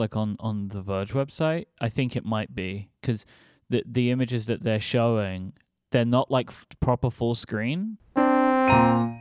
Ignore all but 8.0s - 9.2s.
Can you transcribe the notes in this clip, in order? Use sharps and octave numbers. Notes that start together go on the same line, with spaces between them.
C4 D4
A#2 A#5 D#7